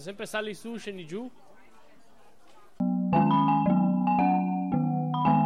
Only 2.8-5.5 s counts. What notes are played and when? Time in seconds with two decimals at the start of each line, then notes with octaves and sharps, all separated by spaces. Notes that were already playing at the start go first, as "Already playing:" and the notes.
Already playing: F#3 B3
3.12 D#3 G#3 C#4 G#5
3.31 B5
3.48 G#5
3.66 F#3 B3
4.07 G#5
4.19 F#3 C#4 F#5
4.72 D#3 B3
5.14 B5
5.25 D#3 G#3 B3 G#5